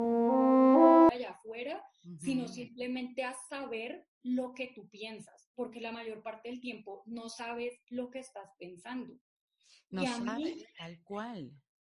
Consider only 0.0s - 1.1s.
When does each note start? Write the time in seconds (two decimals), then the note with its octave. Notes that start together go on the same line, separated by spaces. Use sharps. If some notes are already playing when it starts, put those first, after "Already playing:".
Already playing: A#3
0.30 C4
0.77 E4